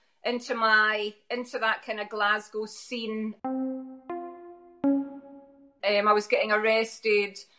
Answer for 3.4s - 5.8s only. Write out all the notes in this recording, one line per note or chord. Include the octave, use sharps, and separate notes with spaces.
C4
F4
C#4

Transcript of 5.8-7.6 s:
Um, I was getting arrested.